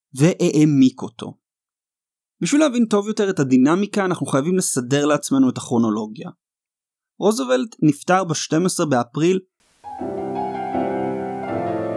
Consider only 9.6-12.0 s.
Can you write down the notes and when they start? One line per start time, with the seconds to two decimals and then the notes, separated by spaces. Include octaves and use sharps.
9.84 G#5
9.91 G5
9.98 C3 E3 G3 C4 E5 F#5
10.09 F#5
10.17 F5 G5
10.35 F#5 G#5
10.54 F5 G5
10.73 C3 E3 G3 C4 E5 F#5
11.43 F5
11.48 A2 F3 A3 D5 E5
11.66 C#5 D#5